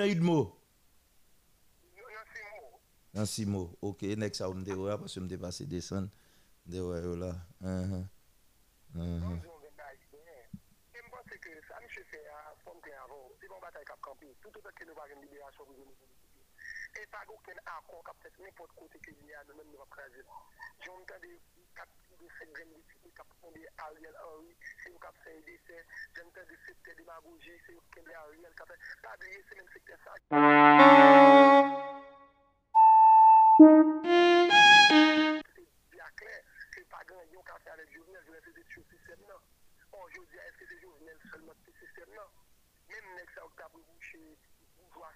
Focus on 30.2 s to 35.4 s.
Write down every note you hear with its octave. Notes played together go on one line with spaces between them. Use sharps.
D3
C#4
A5
D#4
F4
G#5
D#4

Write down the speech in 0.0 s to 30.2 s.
Udmo? Dans Simo, ok, next ça, on me parce que je me dépasse descendre. Déroule là. Uh-huh. Je E mponse ke sa msye fè a fon kè avon, se bon batay kap kampi, toutot akè nou bagen liberasyon nou geni geni. E pa gò ken akon kap tèt nèpot kote ke geni a nou men nou ap krajè. Joun tan de kap de set geni geni kap ponde a riel anwi, se yo kap fè yede se, joun tan de sekte demagogi, se yo ken de a riel kap fè. Pa de ye se men sekte sa